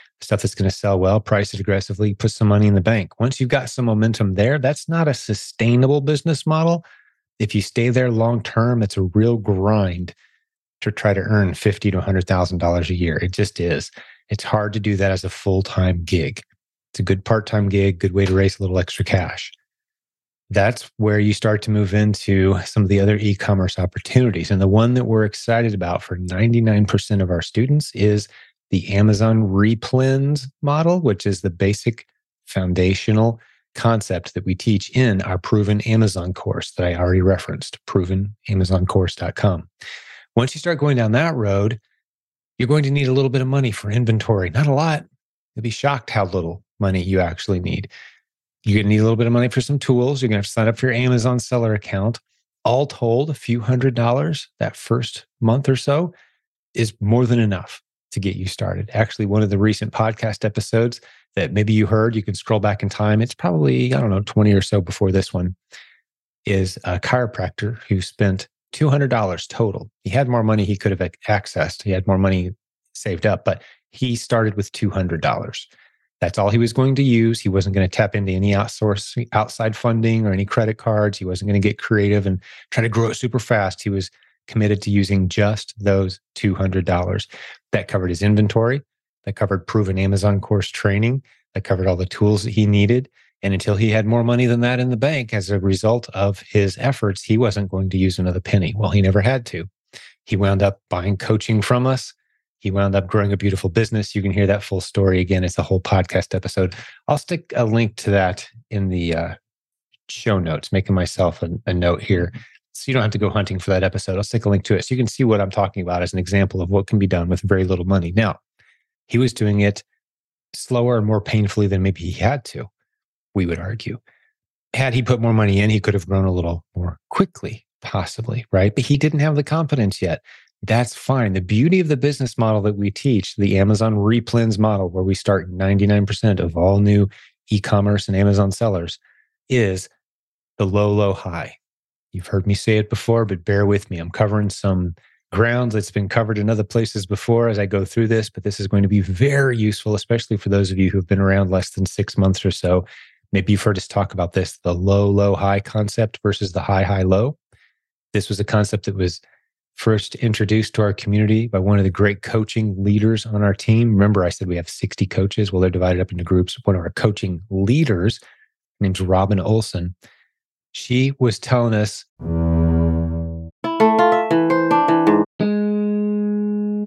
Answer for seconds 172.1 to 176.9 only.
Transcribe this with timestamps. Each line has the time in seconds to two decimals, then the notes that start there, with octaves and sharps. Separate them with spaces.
172.22 E2
173.64 E4
173.80 A3
173.99 F4
174.12 E5
174.31 E3
174.50 C5
174.71 D4
174.88 E3
175.07 G#2
175.41 G#3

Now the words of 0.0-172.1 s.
stuff that's going to sell well, price it aggressively, put some money in the bank. Once you've got some momentum there, that's not a sustainable business model. If you stay there long term, it's a real grind to try to earn 50 to $100,000 a year. It just is. It's hard to do that as a full time gig. It's a good part time gig, good way to raise a little extra cash. That's where you start to move into some of the other e commerce opportunities. And the one that we're excited about for 99% of our students is the Amazon Replens model, which is the basic foundational concept that we teach in our proven Amazon course that I already referenced, provenamazoncourse.com. Once you start going down that road, you're going to need a little bit of money for inventory. Not a lot. You'll be shocked how little money you actually need. You're going to need a little bit of money for some tools. You're going to have to sign up for your Amazon seller account. All told, a few hundred dollars that first month or so is more than enough to get you started. Actually, one of the recent podcast episodes that maybe you heard, you can scroll back in time. It's probably, I don't know, 20 or so before this one, is a chiropractor who spent $200 total. He had more money he could have accessed. He had more money saved up, but he started with $200. That's all he was going to use. He wasn't going to tap into any outsource outside funding or any credit cards. He wasn't going to get creative and try to grow it super fast. He was committed to using just those $200. That covered his inventory, that covered proven Amazon course training, that covered all the tools that he needed. And until he had more money than that in the bank as a result of his efforts, he wasn't going to use another penny. Well, he never had to. He wound up buying coaching from us. He wound up growing a beautiful business. You can hear that full story again. It's a whole podcast episode. I'll stick a link to that in the uh, show notes, making myself a, a note here. So you don't have to go hunting for that episode. I'll stick a link to it so you can see what I'm talking about as an example of what can be done with very little money. Now, He was doing it slower and more painfully than maybe he had to, we would argue. Had he put more money in, he could have grown a little more quickly, possibly, right? But he didn't have the confidence yet. That's fine. The beauty of the business model that we teach, the Amazon replens model, where we start 99% of all new e commerce and Amazon sellers, is the low, low, high. You've heard me say it before, but bear with me. I'm covering some ground that's been covered in other places before as I go through this, but this is going to be very useful, especially for those of you who've been around less than six months or so. Maybe you've heard us talk about this the low, low, high concept versus the high, high, low. This was a concept that was first introduced to our community by one of the great coaching leaders on our team. Remember, I said we have 60 coaches. Well, they're divided up into groups. One of our coaching leaders, named Robin Olson, she was telling us